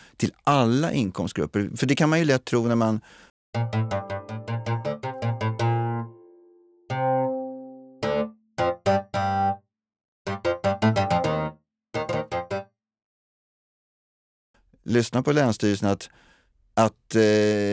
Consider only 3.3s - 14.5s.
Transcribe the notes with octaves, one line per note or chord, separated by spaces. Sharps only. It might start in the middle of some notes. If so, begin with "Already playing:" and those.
A#2
A2
G2
G2
A2
A#2
A#2
D2 D3
C3
A#2
A2
A#2
C3
D2 D3
F2 F3
G2 G3
G2 G3
G2 G3
F2 F3
G2 G3
A2 A3
G2 G3
F2 F3
D#2 D#3
D#2 D#3
F3
D#2 D#3
F2 F3
G2 G3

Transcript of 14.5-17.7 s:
lyssnar på Länsstyrelsen att, att eh,